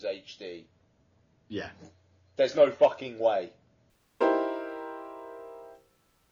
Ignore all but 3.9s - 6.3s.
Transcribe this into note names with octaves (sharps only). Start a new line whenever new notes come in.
D#4 E4 G4 A#4 C5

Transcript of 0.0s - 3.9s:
HD. Yeah. There's no fucking way.